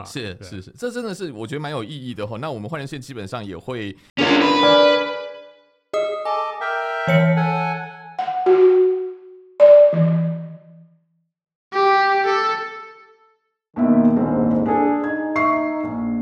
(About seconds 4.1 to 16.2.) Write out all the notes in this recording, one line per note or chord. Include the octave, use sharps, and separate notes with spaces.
C#4 D4 F4 G#4 A#4
B4
D5 G#5 F6
G#4 D#5 D#6
A4 D#5 G#5 D6
A#4 E5 G5
E3 C#5 C#7
A4 F#5 G#5
F#5
F#4
D5
E3
G4
A4
D#2 B2 D#3 E5
D#1 A#1 G#2 C4
D4 G#4 A4
D#4 G#6
E5 C#6 C7
A#1